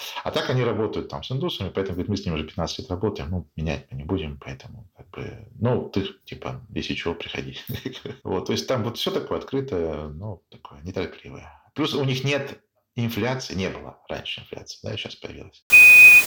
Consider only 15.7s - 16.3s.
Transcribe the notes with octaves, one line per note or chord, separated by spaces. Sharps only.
D#7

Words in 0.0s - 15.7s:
А так они работают там с индусами, поэтому говорит, мы с ним уже 15 лет работаем, ну, менять мы не будем, поэтому как бы, ну, ты, типа, если чего, приходи. вот, то есть там вот все такое открытое, ну, такое неторопливое. Плюс у них нет инфляции, не было раньше инфляции, да, сейчас появилась.